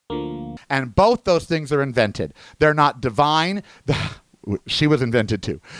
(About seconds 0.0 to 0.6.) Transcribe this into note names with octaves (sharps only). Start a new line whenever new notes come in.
D2 D3 F3 A#3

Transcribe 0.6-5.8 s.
And both those things are invented. They're not divine. she was invented too.